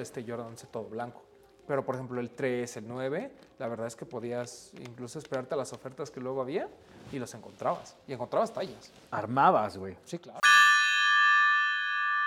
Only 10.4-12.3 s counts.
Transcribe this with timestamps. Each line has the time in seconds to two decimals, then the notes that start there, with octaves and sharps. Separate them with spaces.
10.43 D6 F#6 G#6 A6 D#7 G7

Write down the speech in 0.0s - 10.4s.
Este Jordan 11 todo blanco. Pero, por ejemplo, el 3, el 9, la verdad es que podías incluso esperarte a las ofertas que luego había y los encontrabas. Y encontrabas tallas. Armabas, güey. Sí, claro.